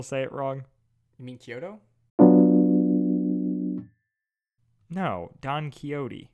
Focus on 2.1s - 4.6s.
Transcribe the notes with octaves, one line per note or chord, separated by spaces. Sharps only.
F#3 B3 D4 F4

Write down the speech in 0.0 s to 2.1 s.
say it wrong? You mean Kyoto?